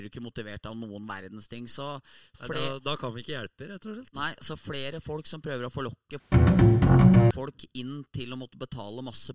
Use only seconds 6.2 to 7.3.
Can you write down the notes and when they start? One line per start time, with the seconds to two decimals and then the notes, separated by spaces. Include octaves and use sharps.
6.32 E2 A#2
6.47 F3 G3
6.59 A2 F4
6.82 F1
6.99 A#2 F#3
7.14 A#2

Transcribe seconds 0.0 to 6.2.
du ikke motivert av noen verdens ting. Så flere, Da, da kan vi ikke hjelpe, rett og slett. Nei, så flere folk som prøver å forlokke